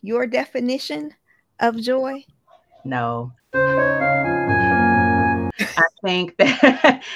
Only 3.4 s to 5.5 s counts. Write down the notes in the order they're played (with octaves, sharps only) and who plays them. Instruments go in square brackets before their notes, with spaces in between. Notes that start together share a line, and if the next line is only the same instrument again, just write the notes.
[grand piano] C#3 [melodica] C5
[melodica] C5
[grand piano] D#4 [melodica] C#5
[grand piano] C#3 [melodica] F5
[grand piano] F3 [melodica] G#5
[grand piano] F#2 [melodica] G#5
[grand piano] A#3
F#2
F#2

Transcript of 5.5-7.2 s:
I think that,